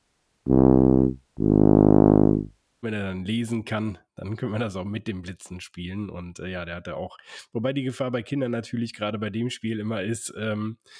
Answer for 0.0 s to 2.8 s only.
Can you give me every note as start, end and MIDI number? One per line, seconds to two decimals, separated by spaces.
0.48 1.07 36
1.39 2.41 32